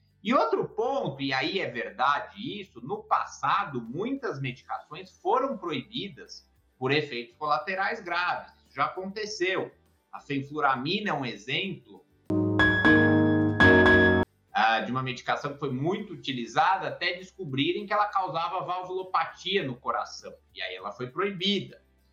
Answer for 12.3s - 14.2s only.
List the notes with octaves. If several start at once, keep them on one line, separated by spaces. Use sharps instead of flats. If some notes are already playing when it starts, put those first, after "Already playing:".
Already playing: G#2 F#3 D#4
G#6
G#2 D#3 A#3 G#6
F#2 F#3 A#3 D#4 G#6
G#6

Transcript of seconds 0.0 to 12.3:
E outro ponto, e aí é verdade isso, no passado, muitas medicações foram proibidas por efeitos colaterais graves. Isso já aconteceu. A fenfluramina é um exemplo